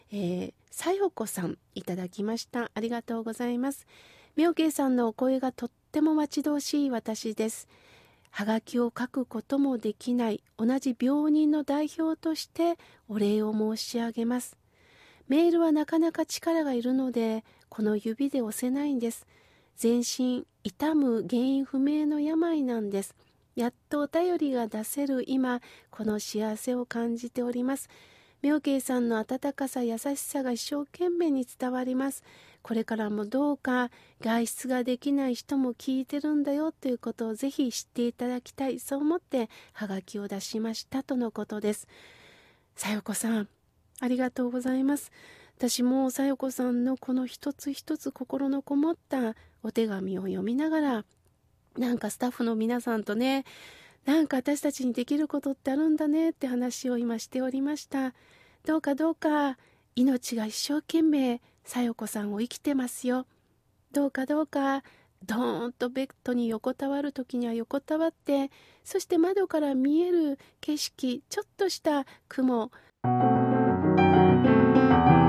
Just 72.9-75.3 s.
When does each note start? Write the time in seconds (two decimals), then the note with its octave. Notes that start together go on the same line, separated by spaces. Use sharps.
73.04 B2 F#5
73.20 A3 C4 F#5
73.35 B2
73.51 A3 C4
73.67 F#2
73.82 D#3 F#3
73.97 F#2 G5
74.13 D#3 F#3 F#5
74.28 B2
74.44 A3 C4
74.60 B2
74.75 A3 C4
74.91 E2 F#5
75.06 C3 E3 G5